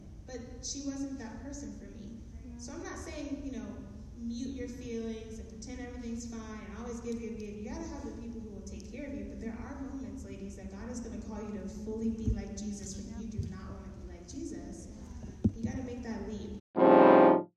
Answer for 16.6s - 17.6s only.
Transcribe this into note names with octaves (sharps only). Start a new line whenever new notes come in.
A2 C#3 F3 G3 C4 D#4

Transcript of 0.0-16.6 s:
But she wasn't that person for me. So I'm not saying, you know, mute your feelings and pretend everything's fine and always give you a view. You gotta have the people who will take care of you. But there are moments, ladies, that God is gonna call you to fully be like Jesus when you do not want to be like Jesus. You gotta make that leap.